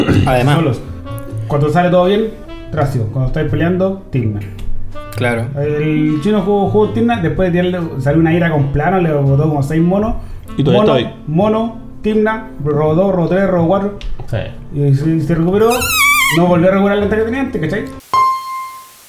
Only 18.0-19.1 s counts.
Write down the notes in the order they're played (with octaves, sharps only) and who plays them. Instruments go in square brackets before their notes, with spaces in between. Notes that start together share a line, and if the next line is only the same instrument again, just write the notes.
[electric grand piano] C6